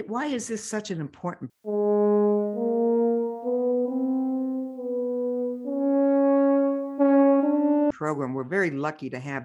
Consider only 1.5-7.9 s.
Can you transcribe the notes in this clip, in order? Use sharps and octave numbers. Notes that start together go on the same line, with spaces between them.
G#3
A#3
B3
C4
B3
C#4
C#4
D4